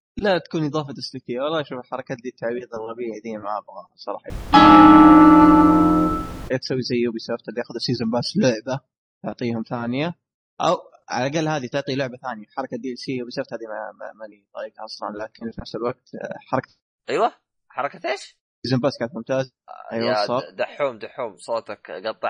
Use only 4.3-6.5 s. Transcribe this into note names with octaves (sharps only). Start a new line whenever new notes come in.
F2 D4 D#4 G#5 E6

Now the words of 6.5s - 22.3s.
يا تسوي زي Ubisoft اللي ياخذ ال season pass لعبة تعطيهم ثانية. أو على الأقل هذه تعطي لعبة ثانية. حركة دي سي Ubisoft هذه ما- ما- ماني طايقها أصلا لكن في نفس الوقت آه، حركة أيوه. حركة إيش؟ season pass كانت ممتازة أيوة يا صار د- دحوم دحوم. صوتك قطع.